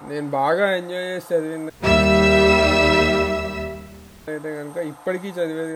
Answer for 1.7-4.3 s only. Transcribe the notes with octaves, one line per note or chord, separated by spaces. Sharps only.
D#2 G3 E5 E6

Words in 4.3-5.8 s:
అయితే కనుక ఇప్పటికీ చదివేది